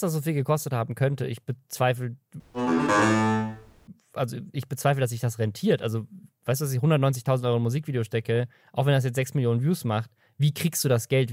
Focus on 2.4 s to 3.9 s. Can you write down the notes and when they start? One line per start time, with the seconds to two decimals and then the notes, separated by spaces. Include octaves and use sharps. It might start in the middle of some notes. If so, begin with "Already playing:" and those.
2.55 B2
2.66 E2
2.77 D3
2.87 G#2
2.98 A2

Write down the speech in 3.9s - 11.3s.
also ich bezweifle, dass sich das rentiert. Also weißt du, dass ich 190.000 Euro in Musikvideo stecke, auch wenn das jetzt 6 Millionen Views macht, wie kriegst du das Geld